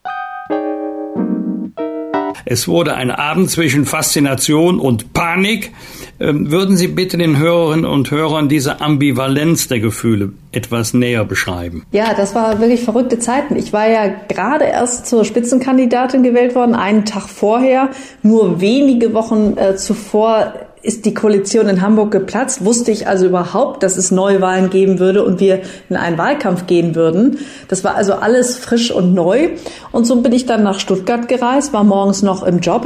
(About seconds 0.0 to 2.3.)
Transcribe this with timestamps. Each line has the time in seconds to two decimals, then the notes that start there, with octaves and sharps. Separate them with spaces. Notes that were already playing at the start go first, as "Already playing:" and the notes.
0.05 F#5 G5 D#6 G6
0.50 D#4 G#4 C#5 D5 G5
1.16 F#3 G3 A3 A#3 C4 D#4
1.77 D#4 A#4 E5
2.14 D4 G4 E5 F#5 A#5 B5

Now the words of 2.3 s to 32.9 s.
Es wurde ein Abend zwischen Faszination und Panik. Ähm, würden Sie bitte den Hörerinnen und Hörern diese Ambivalenz der Gefühle etwas näher beschreiben? Ja, das war wirklich verrückte Zeiten. Ich war ja gerade erst zur Spitzenkandidatin gewählt worden, einen Tag vorher. Nur wenige Wochen äh, zuvor ist die Koalition in Hamburg geplatzt, wusste ich also überhaupt, dass es Neuwahlen geben würde und wir in einen Wahlkampf gehen würden. Das war also alles frisch und neu. Und so bin ich dann nach Stuttgart gereist, war morgens noch im Job.